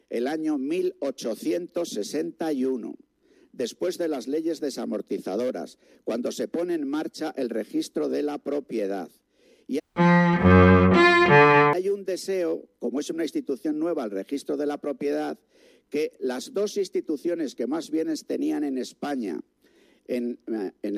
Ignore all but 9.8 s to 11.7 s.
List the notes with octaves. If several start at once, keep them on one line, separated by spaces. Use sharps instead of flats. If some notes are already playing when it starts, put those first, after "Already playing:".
F3
F#2
F4
D3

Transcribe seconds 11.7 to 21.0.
hay un deseo, como es una institución nueva, el registro de la propiedad, que las dos instituciones que más bienes tenían en España en, en